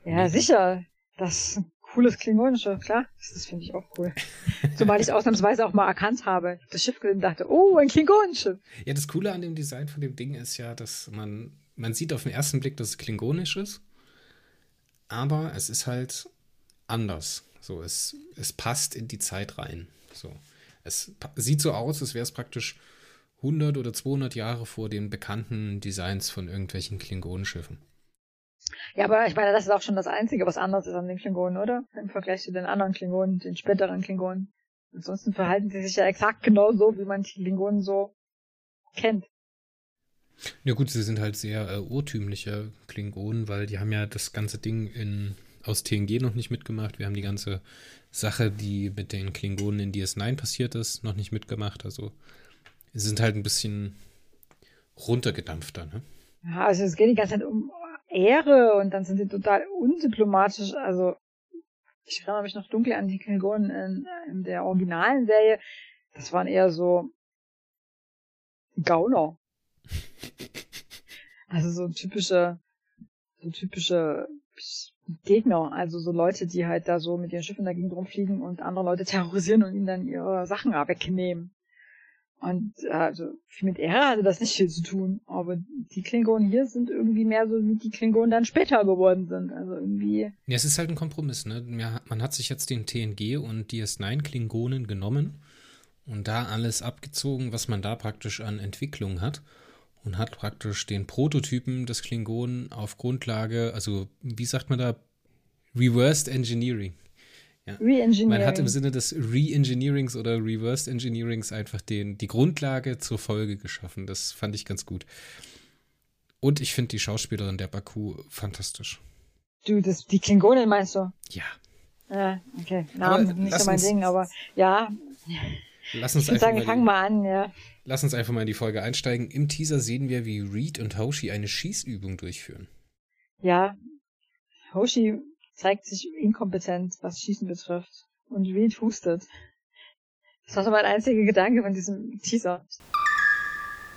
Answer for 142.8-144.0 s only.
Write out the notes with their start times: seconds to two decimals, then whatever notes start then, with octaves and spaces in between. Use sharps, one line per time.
142.94 D6
143.06 A6
143.18 G#6